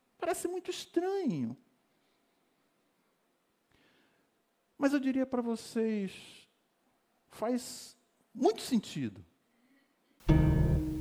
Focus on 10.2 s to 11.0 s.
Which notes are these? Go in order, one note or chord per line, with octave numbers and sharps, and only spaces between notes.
D1 C2 D#3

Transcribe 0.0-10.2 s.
Parece muito estranho. Mas eu diria para vocês, faz muito sentido